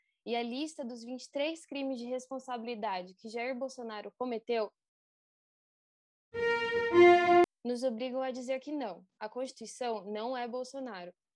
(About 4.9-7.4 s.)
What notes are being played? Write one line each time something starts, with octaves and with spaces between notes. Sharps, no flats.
A#4
F4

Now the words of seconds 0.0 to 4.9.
e a lista dos 23 crimes de responsabilidade que Jair Bolsonaro cometeu